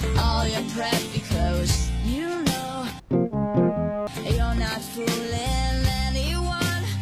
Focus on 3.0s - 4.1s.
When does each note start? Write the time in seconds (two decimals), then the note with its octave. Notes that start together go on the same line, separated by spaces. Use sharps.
3.11 C3 F3 A#3
3.33 C#2 G#3
3.54 C3 F3 A#3
3.76 E2